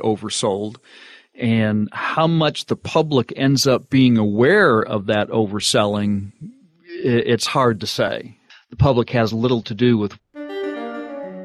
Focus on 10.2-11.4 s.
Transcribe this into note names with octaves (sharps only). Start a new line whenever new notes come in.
D4
G4
D4
A#3
D4
C#4
F#3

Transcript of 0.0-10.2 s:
oversold and how much the public ends up being aware of that overselling it's hard to say. The public has little to do with